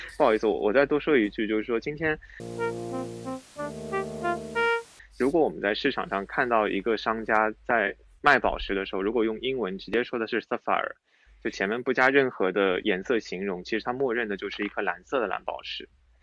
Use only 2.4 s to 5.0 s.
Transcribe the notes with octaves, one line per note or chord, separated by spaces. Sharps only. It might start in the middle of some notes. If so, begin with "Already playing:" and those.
Already playing: A#1 A#2 F3
A#4
C4
C4
D#2 D#3 A3 D4
G4
F4
A#4